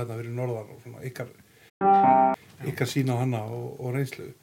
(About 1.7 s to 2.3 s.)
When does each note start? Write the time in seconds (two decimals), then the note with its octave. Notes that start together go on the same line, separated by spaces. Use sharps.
1.81 G3
2.04 C3